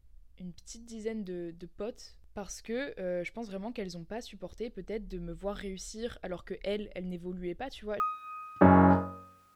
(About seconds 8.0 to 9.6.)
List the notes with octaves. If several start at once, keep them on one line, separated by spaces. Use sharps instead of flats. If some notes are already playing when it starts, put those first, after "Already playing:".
Already playing: D#6
F#1 F#2 F#3 C#4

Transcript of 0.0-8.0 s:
une petite dizaine de, potes parce que je pense vraiment qu'elles ont pas supporté peut-être de me voir réussir alors que elles, elles n'évoluaient pas, tu vois.